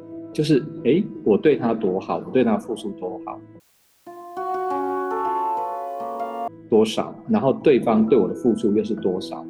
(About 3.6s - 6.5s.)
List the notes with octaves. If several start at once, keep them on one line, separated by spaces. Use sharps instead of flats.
F4
F#4
F#4
C#4
A4
F4
B4
A#3
F5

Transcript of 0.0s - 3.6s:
就是哎，我对他多好，我对他付出多好